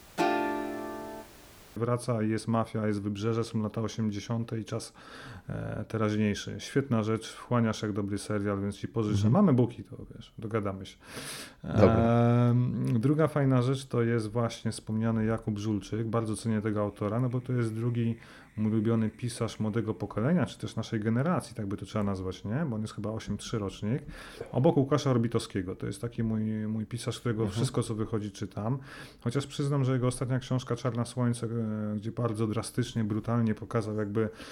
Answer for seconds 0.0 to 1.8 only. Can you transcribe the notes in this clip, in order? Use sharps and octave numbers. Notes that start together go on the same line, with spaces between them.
A2 A3 D4 F4 G4 G5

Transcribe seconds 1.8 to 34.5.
wraca jest mafia, jest wybrzeże, są lata 80. i czas teraźniejszy. Świetna rzecz, wchłaniasz jak dobry serial, więc ci pożyczę mhm. mamy buki, to wiesz, dogadamy się. E, druga fajna rzecz to jest właśnie wspomniany Jakub Żulczyk. Bardzo cenię tego autora, no bo to jest drugi mój ulubiony pisarz młodego pokolenia, czy też naszej generacji, tak by to trzeba nazwać, nie? Bo on jest chyba 8-3 rocznik. Obok Łukasza Orbitowskiego. To jest taki mój, mój pisarz, którego mhm. wszystko, co wychodzi, czytam. Chociaż przyznam, że jego ostatnia książka Czarna Słońce, e, gdzie bardzo drastycznie, brutalnie pokazał jakby